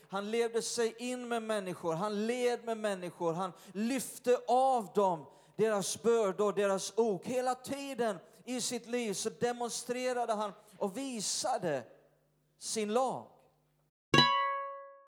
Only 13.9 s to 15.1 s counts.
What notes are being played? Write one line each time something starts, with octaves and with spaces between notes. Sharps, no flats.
C#5 B5